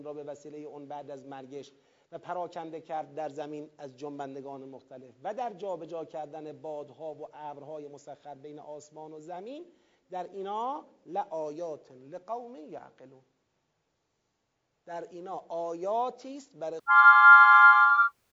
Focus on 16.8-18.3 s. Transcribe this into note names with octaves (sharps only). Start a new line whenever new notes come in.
G#5 C6 D6 F6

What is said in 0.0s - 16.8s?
را به وسیله اون بعد از مرگش. و پراکنده کرد در زمین از جنبندگان مختلف و در جابجا جا کردن بادها و ابرهای مسخر بین آسمان و زمین در اینا لآیات لقوم یعقلون. در اینا آیاتی است برای